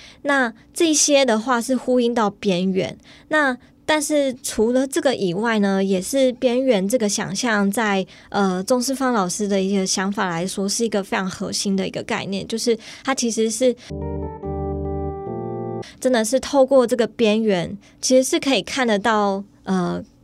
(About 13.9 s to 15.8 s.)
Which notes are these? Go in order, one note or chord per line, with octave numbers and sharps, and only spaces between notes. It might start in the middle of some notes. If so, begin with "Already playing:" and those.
Already playing: D#2 D3 G3
A#4
A4
D#2 D3 G3 G4
G4
A#2 F3 A3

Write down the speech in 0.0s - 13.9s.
那这些的话是呼应到边缘，那。但是除了这个以外呢，也是边缘这个想象，在呃钟世芳老师的一些想法来说，是一个非常核心的一个概念，就是它其实是